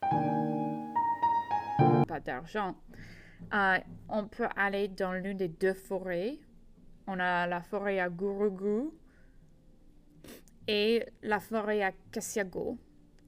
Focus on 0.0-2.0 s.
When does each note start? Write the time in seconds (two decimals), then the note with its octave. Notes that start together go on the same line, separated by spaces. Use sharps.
0.02 G5
0.11 D#3 A#3 D4 G#5
0.96 A#5
1.22 A#5
1.51 G#5
1.79 D3 F3 A#3 G5